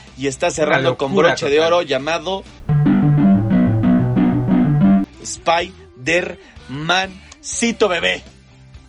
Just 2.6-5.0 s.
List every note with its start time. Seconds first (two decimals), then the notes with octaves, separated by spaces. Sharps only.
2.69 D3
2.86 G3 B3 D4
3.02 D3
3.18 G3 B3 D4
3.34 A2
3.50 F#3 B3
3.67 A2
3.83 F#3 B3
3.99 B2
4.16 F#3 B3 D4
4.32 B2
4.48 F#3 B3 D4
4.65 D3
4.81 G3 D4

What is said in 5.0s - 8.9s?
Spider-Man. Cito bebé.